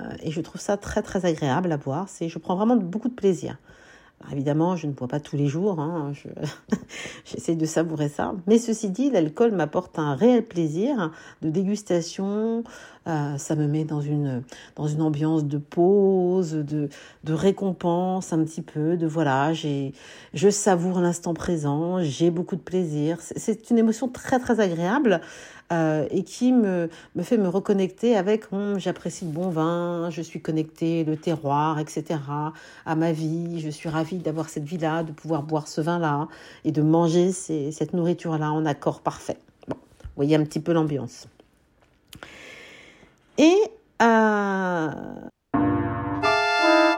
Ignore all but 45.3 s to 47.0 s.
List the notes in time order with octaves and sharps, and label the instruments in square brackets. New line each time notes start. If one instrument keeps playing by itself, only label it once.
[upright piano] C#2 G2 A#2
[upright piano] G#4 E5 D6 [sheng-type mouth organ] F5 A5
[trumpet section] D#4 E4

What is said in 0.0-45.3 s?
et je trouve ça très très agréable à boire. Je prends vraiment beaucoup de plaisir. Évidemment, je ne bois pas tous les jours, hein, j'essaie de savourer ça. Mais ceci dit, l'alcool m'apporte un réel plaisir de dégustation, Euh, ça me met dans une, dans une ambiance de pause, de, de récompense un petit peu, de voilà, je savoure l'instant présent, j'ai beaucoup de plaisir. C'est une émotion très très agréable euh, et qui me, fait me reconnecter avec hum, j'apprécie le bon vin, je suis connectée, le terroir, etc. à ma vie, je suis ravie d'avoir cette vie-là, de pouvoir boire ce vin-là et de manger cette nourriture-là en accord parfait. Bon, vous voyez un petit peu l'ambiance. Et euh,